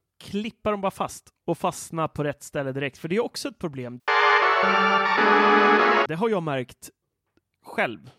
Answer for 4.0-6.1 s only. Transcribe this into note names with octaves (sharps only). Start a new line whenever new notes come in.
G#4 A#4 D5 F#5 A5 C6
F#4 C#5 E5
G3 A4 D5 F6
A5 A#5 C#6 D6
G#3 A3 B3 D4 F#4 G#4
F4 G#4 A#4 B4 C#5 E5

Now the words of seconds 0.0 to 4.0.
klippar de bara fast och fastnar på rätt ställe direkt. För det är också ett problem.